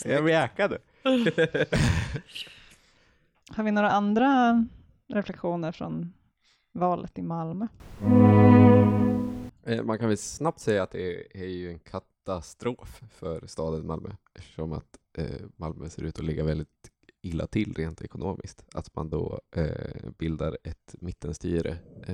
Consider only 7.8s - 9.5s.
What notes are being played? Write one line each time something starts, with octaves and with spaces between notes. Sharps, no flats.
G#2 B3